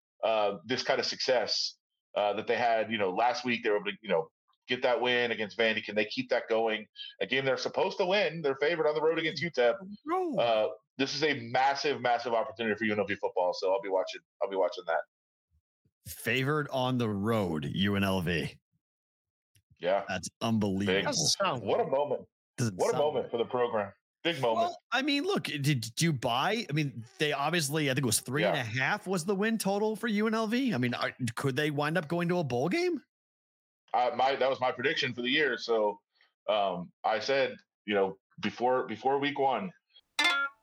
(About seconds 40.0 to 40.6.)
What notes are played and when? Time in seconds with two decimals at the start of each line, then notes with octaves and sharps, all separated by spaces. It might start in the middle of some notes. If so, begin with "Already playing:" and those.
40.19 D4
40.24 F4
40.30 C#4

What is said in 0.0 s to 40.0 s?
uh, this kind of success uh, that they had, you know, last week they were able to you know get that win against Vandy. Can they keep that going? A game they're supposed to win. They're favored on the road against UTEP. Uh, this is a massive, massive opportunity for UNLV football. So I'll be watching. I'll be watching that. Favored on the road, UNLV. Yeah, that's unbelievable. What a moment! What a moment for the program. Big moment. Well, I mean, look, did, did, you buy? I mean, they obviously, I think it was three yeah. and a half was the win total for UNLV. I mean, are, could they wind up going to a bowl game? Uh, my that was my prediction for the year. So um, I said, you know, before before week one,